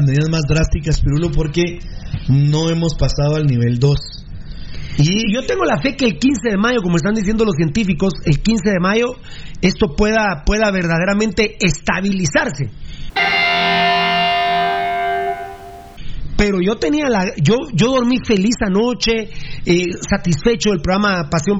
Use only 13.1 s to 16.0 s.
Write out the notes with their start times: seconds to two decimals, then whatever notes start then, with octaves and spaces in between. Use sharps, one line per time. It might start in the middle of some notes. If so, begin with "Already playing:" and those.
13.17 G4 F5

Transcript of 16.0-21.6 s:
pero yo tenía la yo yo dormí feliz anoche eh, satisfecho del programa Pasión